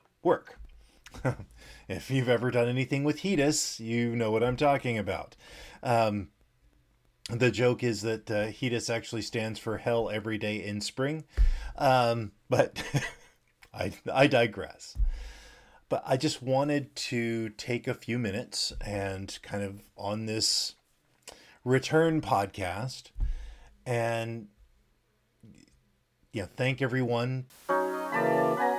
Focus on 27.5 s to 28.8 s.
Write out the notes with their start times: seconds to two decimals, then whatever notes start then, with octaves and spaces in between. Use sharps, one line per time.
27.69 F#3 C#4 D#4
27.92 D#5
28.12 C#3 E3 A#3 D5 A5 B5
28.57 B3 C#4 B4 G#5 A#5